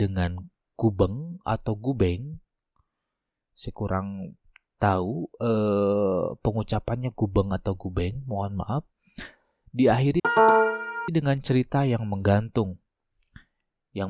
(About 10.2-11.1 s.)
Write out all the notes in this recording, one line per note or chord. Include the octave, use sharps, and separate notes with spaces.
A#4
A3
A#4